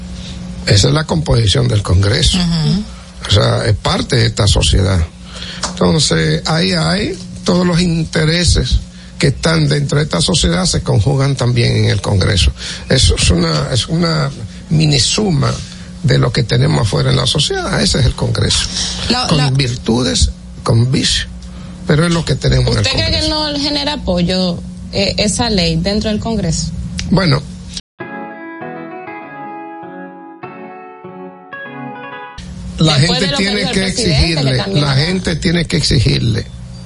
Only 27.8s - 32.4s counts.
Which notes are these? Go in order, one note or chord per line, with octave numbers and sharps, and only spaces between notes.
F#3 A3 C#4 E4 G#4
E4
E3 G#3 B3 F#4
E4
F#4
E4 G#4
D3 G#3 C#4 E4 G#4
F#3 C#4
F#3 A3 C#4 F#4 A4
F#3 C#4
C#5
C#3 G#3 B3 G#4 B4
B4
C#5
G#4 B4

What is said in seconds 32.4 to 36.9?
la Después gente tiene que exigirle, la gente tiene que exigirle